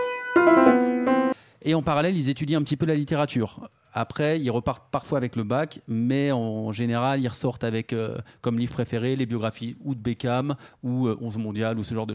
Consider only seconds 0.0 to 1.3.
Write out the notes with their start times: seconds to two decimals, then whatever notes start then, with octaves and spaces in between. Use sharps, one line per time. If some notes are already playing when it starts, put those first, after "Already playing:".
Already playing: B4
0.36 F4
0.47 E4
0.57 C4
0.66 B3
1.07 C4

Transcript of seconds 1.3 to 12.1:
Et en parallèle, ils étudient un petit peu la littérature. Après, ils repartent parfois avec le bac, mais en général, ils ressortent avec euh, comme livre préféré les biographies ou de Beckham ou euh, 11 mondial ou ce genre de